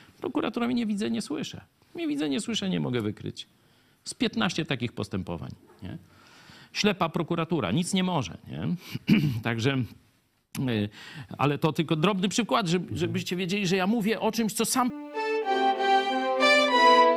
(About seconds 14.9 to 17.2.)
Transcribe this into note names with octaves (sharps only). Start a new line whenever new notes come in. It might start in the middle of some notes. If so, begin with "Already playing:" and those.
Already playing: D4
A4 A5
A3 C4 F#4 G4 G5
G4 G5
C4 G4
D5 D6
B3 E4 A4 B4 B5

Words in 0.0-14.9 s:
Prokuratura mnie nie widzę, nie słyszę. Nie widzę, nie słyszę, nie mogę wykryć. Z 15 takich postępowań. Nie? Ślepa prokuratura, nic nie może. Nie? Także y, ale to tylko drobny przykład, żeby, żebyście wiedzieli, że ja mówię o czymś, co sam